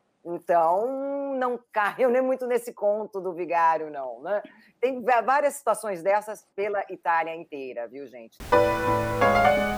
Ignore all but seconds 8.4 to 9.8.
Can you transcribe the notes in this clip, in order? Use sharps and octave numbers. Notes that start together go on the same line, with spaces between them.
A2 B4 D5
A2
G#3 C#5 F5
F5
D5 F#5
G#3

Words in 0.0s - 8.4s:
Então, não caiu nem muito nesse conto do vigário, não. Né? Tem várias situações dessas pela Itália inteira, viu, gente?